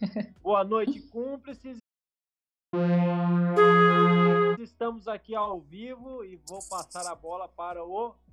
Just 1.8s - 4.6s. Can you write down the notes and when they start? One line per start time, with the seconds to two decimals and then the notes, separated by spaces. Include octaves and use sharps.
2.73 F3
3.56 G#4